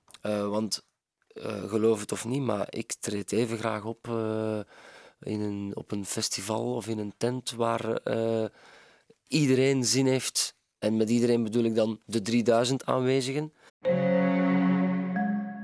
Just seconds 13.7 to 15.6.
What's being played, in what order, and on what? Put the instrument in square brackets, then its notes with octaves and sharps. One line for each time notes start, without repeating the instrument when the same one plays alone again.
[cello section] C#3 F#3 [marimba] C5
[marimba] G#3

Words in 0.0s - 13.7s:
Uh, want uh, geloof het of niet, maar ik treed even graag op uh, in een, op een festival of in een tent waar iedereen zin heeft en met iedereen bedoel ik dan de 3000 aanwezigen,